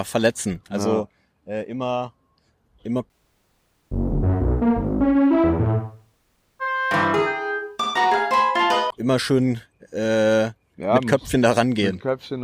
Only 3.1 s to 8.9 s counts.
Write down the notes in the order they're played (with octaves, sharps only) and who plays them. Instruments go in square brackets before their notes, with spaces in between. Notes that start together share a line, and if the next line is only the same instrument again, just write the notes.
[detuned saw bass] F#1
D1
F#2
B1
A#3
G#1
C#4
C#4
E4
E2
A2
[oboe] C5
[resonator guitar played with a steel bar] G2 E3
G#4
[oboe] G5
[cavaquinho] D6
F#4 B4 A#5
G#4 F5
C5 G#5 B5
F4 A5
B4 D#5